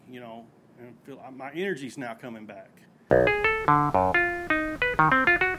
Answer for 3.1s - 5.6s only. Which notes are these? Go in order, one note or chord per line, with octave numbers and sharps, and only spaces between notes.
B1
G#4
A4
D3
F#2
F4
D#4
B4
D#3
C4
F4
F#4